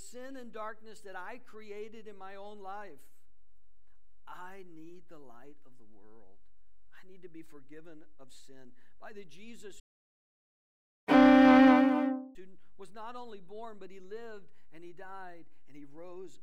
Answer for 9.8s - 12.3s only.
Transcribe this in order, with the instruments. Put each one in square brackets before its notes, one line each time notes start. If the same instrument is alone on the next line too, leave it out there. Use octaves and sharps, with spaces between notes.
[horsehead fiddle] C4 D4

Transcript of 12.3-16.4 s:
who was not only born, but he lived and he died and he rose